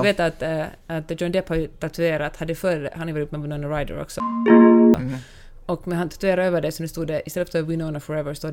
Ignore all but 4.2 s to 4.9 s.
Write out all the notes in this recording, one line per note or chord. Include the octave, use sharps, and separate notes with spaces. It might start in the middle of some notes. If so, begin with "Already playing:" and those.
Already playing: A#3 C6
A#3 F4 G#4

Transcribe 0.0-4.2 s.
Du vet att, äh, att John Depp har ju tatuerat, hade förr, han har varit upp med Winona Ryder också.